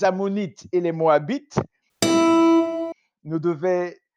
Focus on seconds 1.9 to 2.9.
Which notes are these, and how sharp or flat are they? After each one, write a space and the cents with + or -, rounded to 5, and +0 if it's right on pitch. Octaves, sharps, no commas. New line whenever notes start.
E4 +5